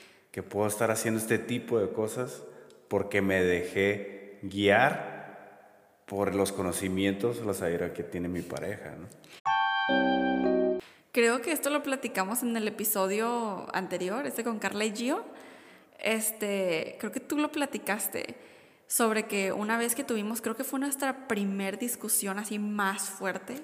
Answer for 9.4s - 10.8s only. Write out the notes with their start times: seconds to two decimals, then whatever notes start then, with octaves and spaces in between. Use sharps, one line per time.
9.46 G5 A5 C#6
9.89 C2 C#5
10.44 F#4 D#5